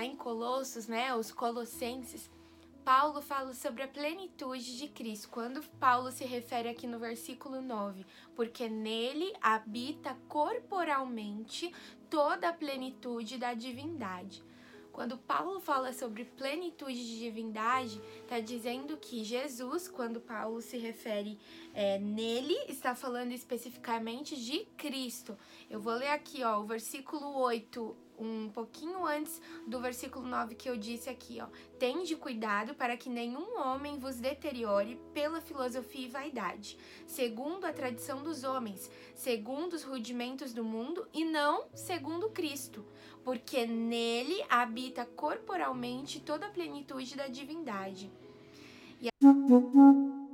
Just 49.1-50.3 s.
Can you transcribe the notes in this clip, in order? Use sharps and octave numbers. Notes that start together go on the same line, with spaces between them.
C#4
B3
C#4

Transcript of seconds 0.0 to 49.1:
em Colossos, né, os colossenses, Paulo fala sobre a plenitude de Cristo. Quando Paulo se refere aqui no versículo 9, porque nele habita corporalmente toda a plenitude da divindade. Quando Paulo fala sobre plenitude de divindade, está dizendo que Jesus, quando Paulo se refere é, nele, está falando especificamente de Cristo. Eu vou ler aqui, ó, o versículo 8 um pouquinho antes do versículo 9 que eu disse aqui, ó. Tende cuidado para que nenhum homem vos deteriore pela filosofia e vaidade, segundo a tradição dos homens, segundo os rudimentos do mundo e não segundo Cristo, porque nele habita corporalmente toda a plenitude da divindade. E